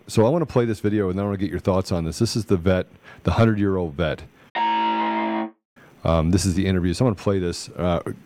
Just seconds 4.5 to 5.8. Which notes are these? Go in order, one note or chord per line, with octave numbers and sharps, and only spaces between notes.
A2 A#5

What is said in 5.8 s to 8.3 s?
Um, this is the interview. So I'm going to play this uh,